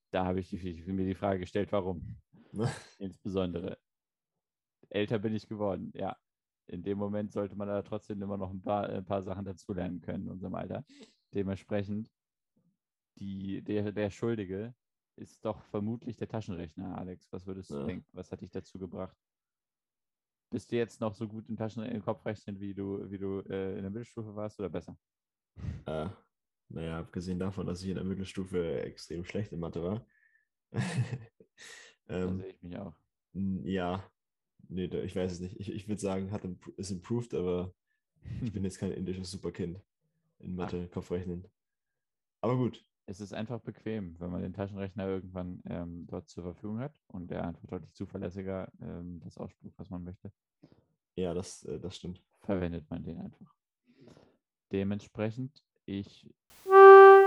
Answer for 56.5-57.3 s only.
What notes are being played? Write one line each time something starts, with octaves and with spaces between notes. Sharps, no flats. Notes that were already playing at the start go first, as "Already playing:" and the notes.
G4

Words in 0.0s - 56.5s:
Da habe ich, ich mir die Frage gestellt, warum. Insbesondere. Älter bin ich geworden, ja in dem Moment sollte man da trotzdem immer noch ein paar, ein paar Sachen dazulernen können in unserem Alter. Dementsprechend, die, der, der Schuldige ist doch vermutlich der Taschenrechner, Alex. Was würdest du ja. denken? Was hat dich dazu gebracht? Bist du jetzt noch so gut im Taschenrechnen, im Kopfrechnen, wie du, wie du äh, in der Mittelstufe warst oder besser? Äh, naja, abgesehen davon, dass ich in der Mittelstufe extrem schlecht in Mathe war. ähm, da sehe ich mich auch. Ja, Nee, ich weiß es nicht. Ich, ich würde sagen, hat ist improved, aber ich bin jetzt kein indisches Superkind in Mathe, Ach. Kopfrechnen. Aber gut. Es ist einfach bequem, wenn man den Taschenrechner irgendwann ähm, dort zur Verfügung hat und der einfach deutlich zuverlässiger ähm, das ausspuckt, was man möchte. Ja, das, äh, das stimmt. Verwendet man den einfach. Dementsprechend, ich